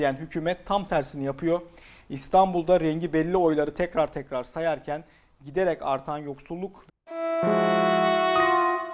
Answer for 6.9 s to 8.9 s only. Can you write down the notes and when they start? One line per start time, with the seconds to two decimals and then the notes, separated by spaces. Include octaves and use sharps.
7.11 E4
7.43 F3 G#3 F#4
8.36 F4 F#5 D#6 A#6